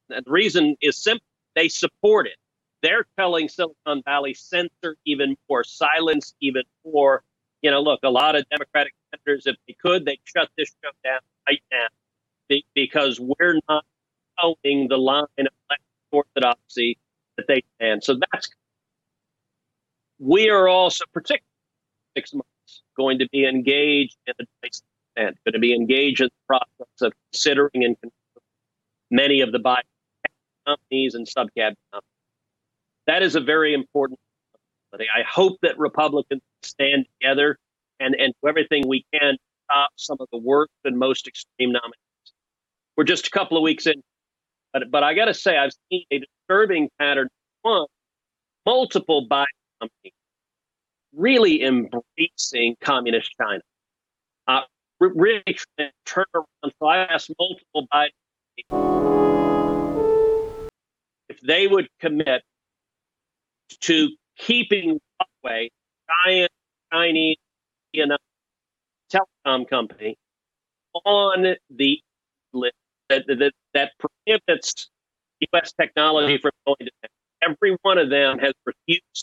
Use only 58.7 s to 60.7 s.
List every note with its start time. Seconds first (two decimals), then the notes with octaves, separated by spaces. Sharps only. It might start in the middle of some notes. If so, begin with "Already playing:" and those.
Already playing: C#3 E3 G#3 D4 F#4
59.01 G#4
59.94 A4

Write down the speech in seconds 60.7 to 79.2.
if they would commit to keeping Huawei, giant Chinese you know, telecom company, on the list that, that, that prohibits U.S. technology from going to them. Every one of them has refused